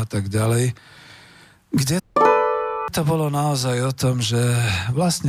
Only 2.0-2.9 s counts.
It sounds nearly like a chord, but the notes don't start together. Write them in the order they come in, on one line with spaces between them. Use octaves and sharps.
D5 A4 B4